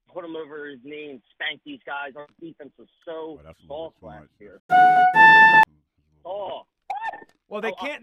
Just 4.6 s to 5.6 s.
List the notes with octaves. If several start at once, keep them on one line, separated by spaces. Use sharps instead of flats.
F#5
A5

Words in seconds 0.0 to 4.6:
put him over his knee and spank these guys. Our defense was so Oh, that's a little soft last year.